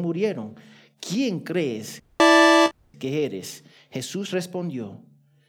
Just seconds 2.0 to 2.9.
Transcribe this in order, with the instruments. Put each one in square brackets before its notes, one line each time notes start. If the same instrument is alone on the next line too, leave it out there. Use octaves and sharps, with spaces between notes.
[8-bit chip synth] E4 D5 A5